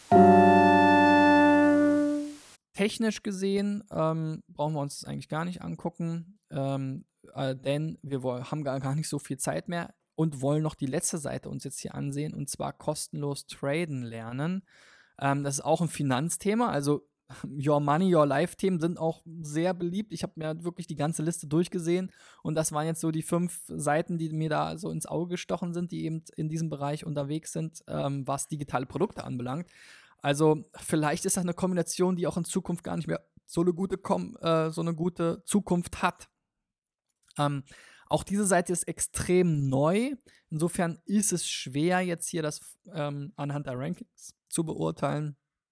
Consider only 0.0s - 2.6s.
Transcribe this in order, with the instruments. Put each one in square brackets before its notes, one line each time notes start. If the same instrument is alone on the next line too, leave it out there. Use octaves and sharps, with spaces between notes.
[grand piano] G2 F#3 [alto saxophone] D4 [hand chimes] F5 [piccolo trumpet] A5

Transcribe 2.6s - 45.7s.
technisch gesehen ähm, brauchen wir uns das eigentlich gar nicht angucken, ähm, äh, denn wir haben gar, gar nicht so viel Zeit mehr und wollen noch die letzte Seite uns jetzt hier ansehen und zwar kostenlos traden lernen. Ähm, das ist auch ein Finanzthema, also Your Money, Your Life Themen sind auch sehr beliebt. Ich habe mir wirklich die ganze Liste durchgesehen und das waren jetzt so die fünf Seiten, die mir da so ins Auge gestochen sind, die eben in diesem Bereich unterwegs sind, ähm, was digitale Produkte anbelangt. Also vielleicht ist das eine Kombination, die auch in Zukunft gar nicht mehr so eine gute, Kom äh, so eine gute Zukunft hat. Ähm, auch diese Seite ist extrem neu. Insofern ist es schwer, jetzt hier das ähm, anhand der Rankings zu beurteilen.